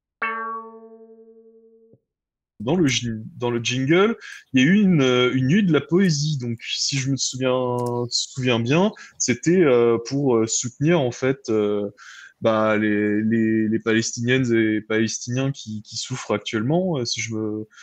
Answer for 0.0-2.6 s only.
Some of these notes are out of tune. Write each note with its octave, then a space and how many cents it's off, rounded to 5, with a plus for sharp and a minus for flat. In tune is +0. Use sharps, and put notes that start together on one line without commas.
A3 +45 A4 +0 D5 -15